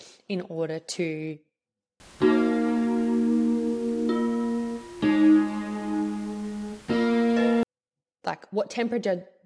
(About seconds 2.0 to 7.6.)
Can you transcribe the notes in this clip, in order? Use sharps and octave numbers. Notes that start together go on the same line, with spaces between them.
A#3 D#4 F#4
F4
G#3 D#4
A#3 F4
B4 D#5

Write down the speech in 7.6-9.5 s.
like, what temperature